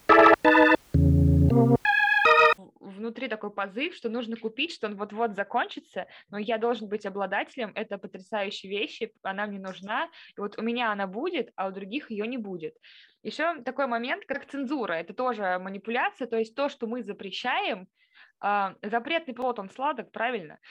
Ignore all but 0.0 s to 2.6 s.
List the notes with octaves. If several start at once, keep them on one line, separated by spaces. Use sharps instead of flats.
E4 G#4 A4 D5 E5
D#4 B4 A5
E2 C#3
C3 A#3
G#5
A#4 D#5 D#6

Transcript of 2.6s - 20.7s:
внутри такой позыв, что нужно купить, что он вот-вот закончится, но я должен быть обладателем, это потрясающая вещь, она мне нужна, и вот у меня она будет, а у других ее не будет. Еще такой момент, как цензура, это тоже манипуляция, то есть то, что мы запрещаем, Uh, запретный плод, он сладок, правильно?